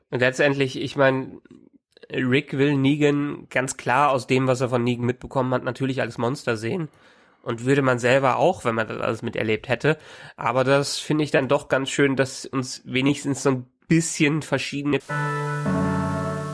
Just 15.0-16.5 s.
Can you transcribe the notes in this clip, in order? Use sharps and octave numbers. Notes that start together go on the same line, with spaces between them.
D3 A4 B4
F#2 A3 A4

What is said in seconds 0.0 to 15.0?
Und letztendlich, ich meine, Rick will Negan ganz klar aus dem, was er von Negan mitbekommen hat, natürlich als Monster sehen. Und würde man selber auch, wenn man das alles miterlebt hätte. Aber das finde ich dann doch ganz schön, dass uns wenigstens so ein bisschen verschiedene